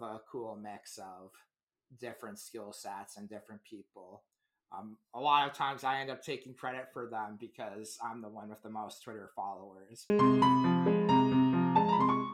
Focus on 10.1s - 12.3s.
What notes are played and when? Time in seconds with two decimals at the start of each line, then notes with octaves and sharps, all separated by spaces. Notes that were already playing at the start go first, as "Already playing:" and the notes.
Already playing: G#3
10.19 C3 C6
10.42 C3 B5
10.64 F3
10.86 G#3
11.09 C3 A#5
11.31 C3
11.53 F3
11.75 G#3 A5
11.89 A#5
11.93 B5
11.98 C3 C6
12.09 C#6